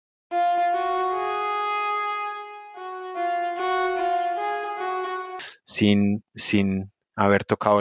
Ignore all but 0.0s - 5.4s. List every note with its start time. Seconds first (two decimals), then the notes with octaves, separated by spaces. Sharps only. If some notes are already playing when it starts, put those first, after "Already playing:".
0.32 F4
0.73 F#4
1.14 G#4
2.76 F#4
3.16 F4
3.57 F#4
3.97 F4
4.37 G#4
4.78 F#4